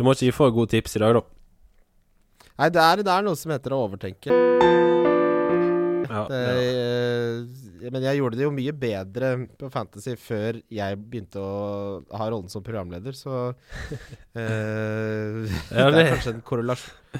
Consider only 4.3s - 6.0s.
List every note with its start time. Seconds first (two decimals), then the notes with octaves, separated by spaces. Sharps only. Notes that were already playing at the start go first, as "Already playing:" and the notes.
Already playing: F3 B3
4.61 F3 A5
5.05 D4
5.49 F3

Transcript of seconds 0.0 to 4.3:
Du må ikke gi for gode tips i dag, da. Nei, det er, det er noe som heter å overtenke.